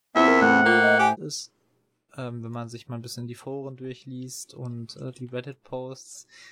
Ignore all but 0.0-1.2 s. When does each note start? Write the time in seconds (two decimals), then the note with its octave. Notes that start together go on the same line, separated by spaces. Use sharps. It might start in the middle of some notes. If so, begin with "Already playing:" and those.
0.15 E2 C4 E4 F4 C5 E5
0.28 A#4
0.41 A2 F#5
0.66 A#3 F4
0.82 D#5
0.99 G4 G#5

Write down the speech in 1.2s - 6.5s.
ist. Ähm, wenn man sich mal ein bisschen die Foren durchliest und äh, die Reddit-Posts,